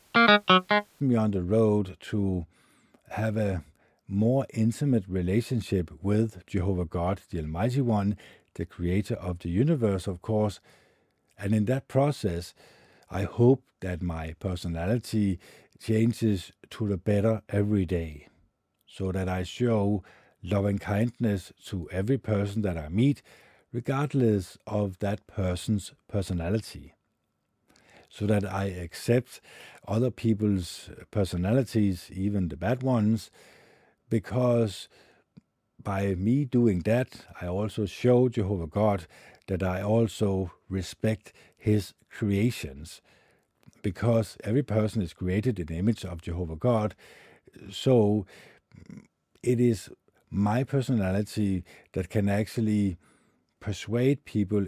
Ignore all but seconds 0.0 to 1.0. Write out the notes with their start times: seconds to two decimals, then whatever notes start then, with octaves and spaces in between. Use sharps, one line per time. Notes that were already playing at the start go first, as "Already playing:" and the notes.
0.16 A#3
0.28 G#3
0.50 F#3
0.71 G#3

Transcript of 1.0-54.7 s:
me on the road to have a more intimate relationship with Jehovah God, the Almighty One, the creator of the universe, of course. And in that process, I hope that my personality changes to the better every day, so that I show loving kindness to every person that I meet, regardless of that person's personality. So that I accept other people's personalities, even the bad ones, because by me doing that, I also show Jehovah God that I also respect his creations. Because every person is created in the image of Jehovah God. So it is my personality that can actually persuade people